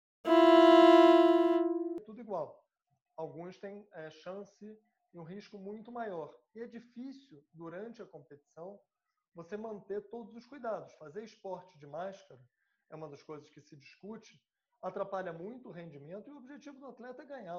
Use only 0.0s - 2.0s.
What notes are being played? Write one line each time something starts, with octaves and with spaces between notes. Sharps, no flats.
E4 F4